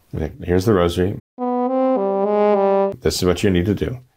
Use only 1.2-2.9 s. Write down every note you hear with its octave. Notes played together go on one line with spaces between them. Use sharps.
B3
C4
G3
G#3
G3